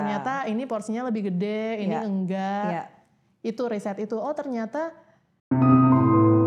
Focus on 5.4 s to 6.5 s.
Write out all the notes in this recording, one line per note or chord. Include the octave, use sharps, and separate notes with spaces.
C3
D#6
C3
A2 C6
B3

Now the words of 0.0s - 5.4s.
ternyata ini porsinya lebih gede, ini Iya. enggak. Iya. Itu riset itu. Oh ternyata